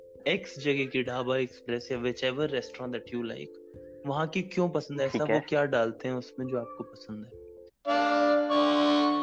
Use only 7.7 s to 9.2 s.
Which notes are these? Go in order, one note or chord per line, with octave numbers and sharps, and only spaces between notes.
D4 D5 F5
D3 D5 C#6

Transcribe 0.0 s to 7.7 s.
एक्स जगह की ढाबा एक्सप्रेस या whichever restaurant that you like वहाँ की क्यों पसंद है? ऐसा वो क्या डालते हैं उसमें जो आपको पसंद है?